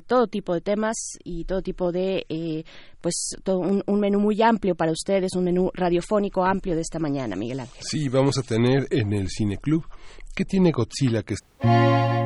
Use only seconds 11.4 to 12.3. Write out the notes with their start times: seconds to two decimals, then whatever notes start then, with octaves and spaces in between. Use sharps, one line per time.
11.63 A#2 C#4 F4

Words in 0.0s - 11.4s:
todo tipo de temas y todo tipo de, eh, pues, todo un, menú muy amplio para ustedes, un menú radiofónico amplio de esta mañana, Miguel Ángel. Sí, vamos a tener en el Cine Club ¿Qué tiene Godzilla que es